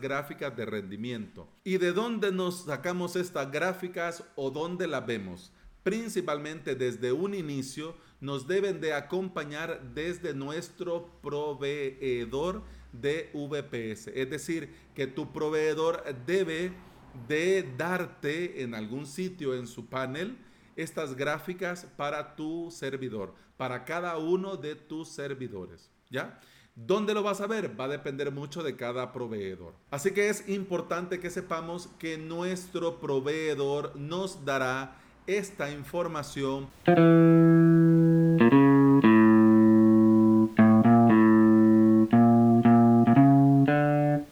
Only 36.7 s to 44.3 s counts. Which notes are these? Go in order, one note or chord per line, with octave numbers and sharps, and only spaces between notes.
F3
E3
A#2
C#3
A2
A2
A#2
A2
A#2
A#2
A#2
C#3
D3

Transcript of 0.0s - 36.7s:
gráficas de rendimiento. ¿Y de dónde nos sacamos estas gráficas o dónde las vemos? Principalmente desde un inicio nos deben de acompañar desde nuestro proveedor de VPS. Es decir, que tu proveedor debe de darte en algún sitio en su panel estas gráficas para tu servidor, para cada uno de tus servidores. ¿Ya? ¿Dónde lo vas a ver? Va a depender mucho de cada proveedor. Así que es importante que sepamos que nuestro proveedor nos dará esta información